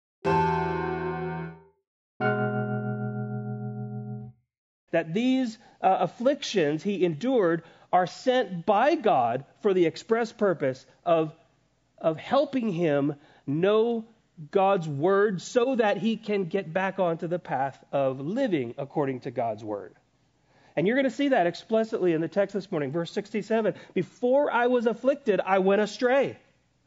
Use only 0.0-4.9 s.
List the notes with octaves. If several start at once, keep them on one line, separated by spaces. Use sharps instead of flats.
E2 F#4 G4 C5 A5
B2 G#3 F#5 F6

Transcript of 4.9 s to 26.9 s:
that these uh, afflictions he endured are sent by God for the express purpose of of helping him know God's word so that he can get back onto the path of living according to God's word. And you're going to see that explicitly in the text this morning, verse 67. Before I was afflicted, I went astray.